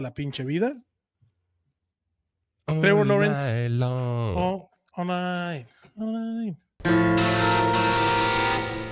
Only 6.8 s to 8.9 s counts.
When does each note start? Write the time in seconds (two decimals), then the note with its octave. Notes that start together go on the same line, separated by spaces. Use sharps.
6.85 A2 F3
7.18 F#3 A3
7.41 A#4
7.74 F#3 A3
7.97 B3 G4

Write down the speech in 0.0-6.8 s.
la pinche vida. Trevor All Lawrence. night long. Oh, online, online,